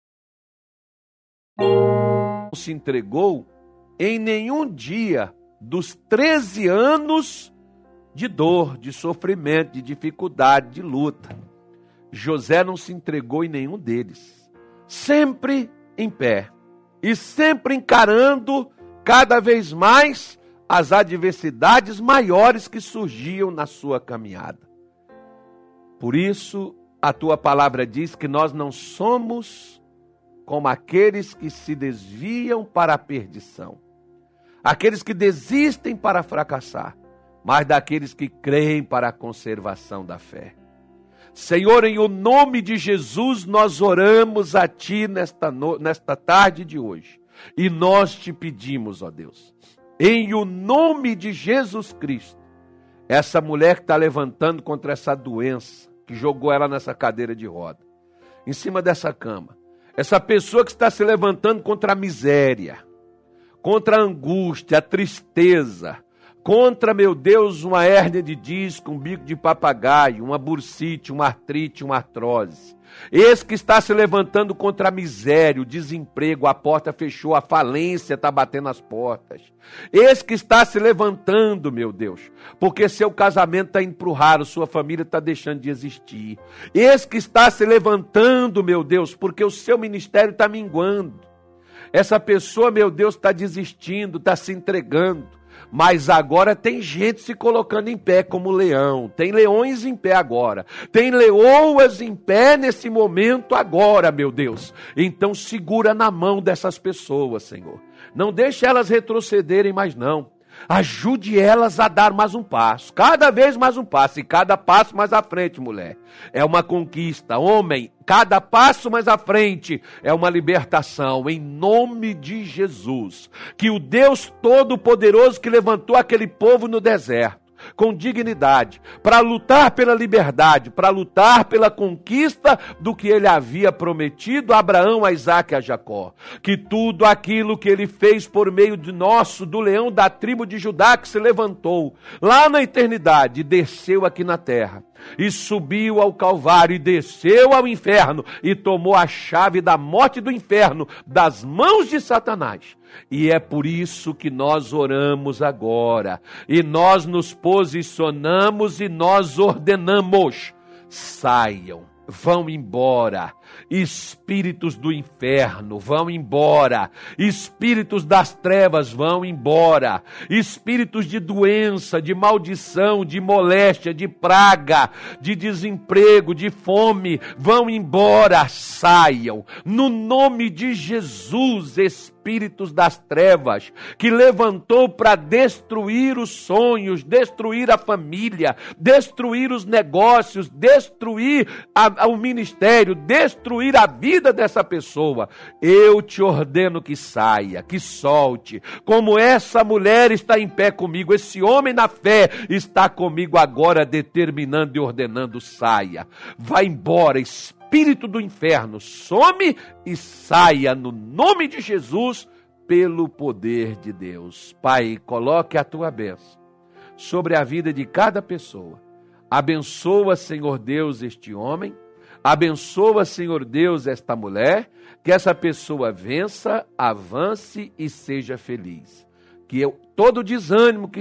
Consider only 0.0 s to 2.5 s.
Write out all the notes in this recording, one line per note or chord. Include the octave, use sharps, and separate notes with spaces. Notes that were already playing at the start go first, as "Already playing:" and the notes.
A#2 G#3 G4 A#4